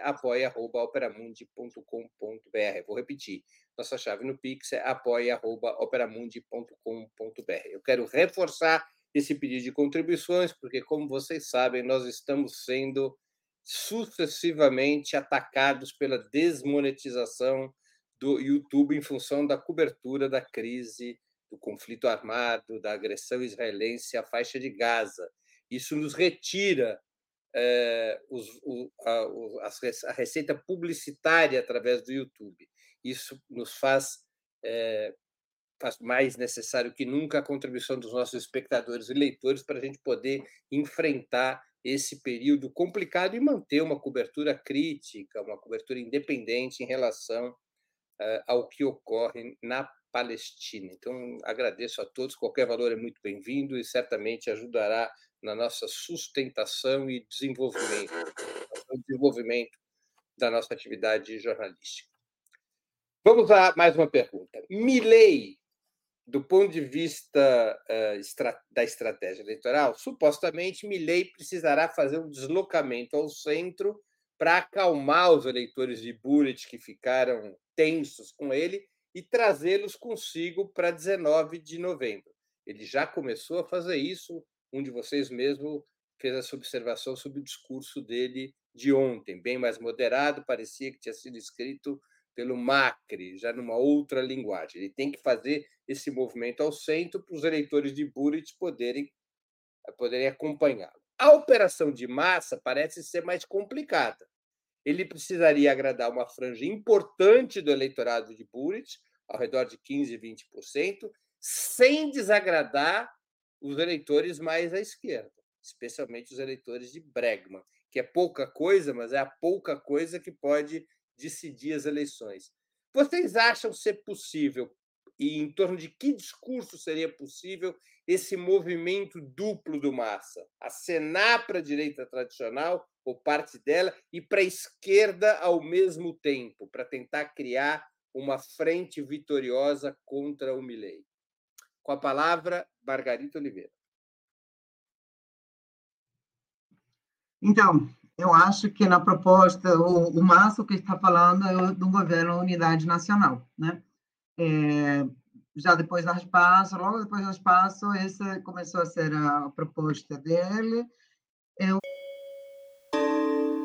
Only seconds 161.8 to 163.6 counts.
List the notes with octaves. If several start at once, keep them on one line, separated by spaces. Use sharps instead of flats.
C#5
C#4 D#4 A4 D5 A5 C6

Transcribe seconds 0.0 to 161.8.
apoia.operamundi.com.br. Vou repetir. Nossa chave no Pix é apoia.operamundi.com.br. Eu quero reforçar esse pedido de contribuições, porque, como vocês sabem, nós estamos sendo sucessivamente atacados pela desmonetização do YouTube em função da cobertura da crise do conflito armado, da agressão israelense à faixa de Gaza. Isso nos retira é, os, o, a, a, receita publicitária através do YouTube. Isso nos faz, é, faz mais necessário que nunca a contribuição dos nossos espectadores e leitores para a gente poder enfrentar esse período complicado e manter uma cobertura crítica, uma cobertura independente em relação é, ao que ocorre na Palestina. Então, agradeço a todos, qualquer valor é muito bem-vindo e certamente ajudará na nossa sustentação e desenvolvimento, no desenvolvimento da nossa atividade jornalística. Vamos a mais uma pergunta. Milley, do ponto de vista uh, da estratégia eleitoral, supostamente Milley precisará fazer um deslocamento ao centro para acalmar os eleitores de Bullitt que ficaram tensos com ele e trazê-los consigo para 19 de novembro. Ele já começou a fazer isso, um de vocês mesmo fez essa observação sobre o discurso dele de ontem, bem mais moderado, parecia que tinha sido escrito pelo Macri, já numa outra linguagem. Ele tem que fazer esse movimento ao centro para os eleitores de Burit poderem, poderem acompanhá-lo. A operação de massa parece ser mais complicada. Ele precisaria agradar uma franja importante do eleitorado de Burit, ao redor de 15%, 20%, sem desagradar os eleitores mais à esquerda, especialmente os eleitores de Bregman, que é pouca coisa, mas é a pouca coisa que pode decidir as eleições. Vocês acham ser possível, e em torno de que discurso seria possível esse movimento duplo do Massa? Acenar para a direita tradicional, ou parte dela, e para a esquerda ao mesmo tempo, para tentar criar uma frente vitoriosa contra o Milley. Com a palavra, Margarita Oliveira. Então, eu acho que na proposta, o, o Márcio que está falando é do governo Unidade Nacional, né? É, já depois da espaço, logo depois do espaço, essa começou a ser a proposta dele, é,